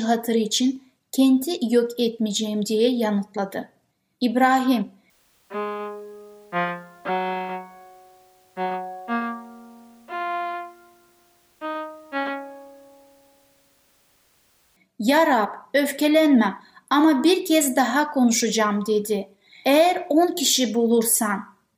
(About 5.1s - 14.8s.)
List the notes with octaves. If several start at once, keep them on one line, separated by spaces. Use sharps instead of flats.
G#3
F3
F#3
F#3
A#3
F4
D#4
C#4